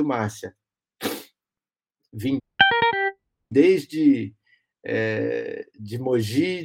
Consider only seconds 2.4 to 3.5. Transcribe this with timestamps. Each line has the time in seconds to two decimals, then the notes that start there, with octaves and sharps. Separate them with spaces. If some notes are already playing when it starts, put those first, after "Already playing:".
2.61 G5
2.71 A#4
2.82 A#4
2.93 G4